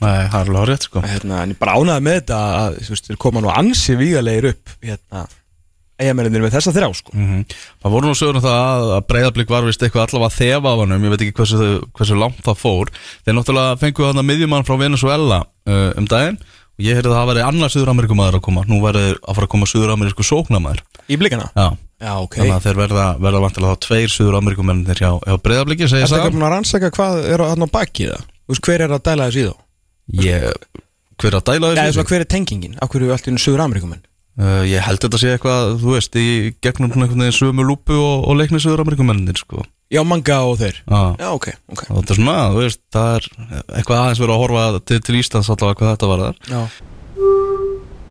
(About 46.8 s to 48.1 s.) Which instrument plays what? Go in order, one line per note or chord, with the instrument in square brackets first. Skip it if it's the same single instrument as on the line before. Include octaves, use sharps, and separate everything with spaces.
[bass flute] G4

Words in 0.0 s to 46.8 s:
Nei, það er alveg rétt sko. Hérna, en ég bara ánaði með þetta að veist, koma nú ansi vígalegir upp hérna, eigamennir með þessa þrjá sko. mm Það voru nú sögur um það að- að breyðablík var vist eitthvað allavega þefa af hannum, ég veit ekki hversu, hversu langt það fór. Þeir náttúrulega fengu hann að miðjumann frá Venezuela uh, um daginn Ég heyrði að það væri annar Suður-Amerikumæður að koma Nú verður að fara að koma Suður-Amerísku sóknarmæður Í blikana? Já, Já, ok þannig að þeir verða, verða vantilega þá tveir Suður-Amerikumennir hjá, hjá breyðabliki segja Er það ekki að rannsaka hvað er á baki það? Hver er að dæla þessu í þá? Ég, hver er að dæla þessu? svona, hver er tengingin? Af hverju er allt í Suður Amerikumenn? Uh, ég held þetta sé eitthvað, þú veist, í gegnum svona einhvern veginn sömu lúpu og, og leikni Suður-Amerikumennir sko. Já, manga og þeir. Já, Já, ok, ok. Og þetta er svona, þú veist, það er eitthvað aðeins verið að horfa til, til Íslands allavega hvað þetta var þar.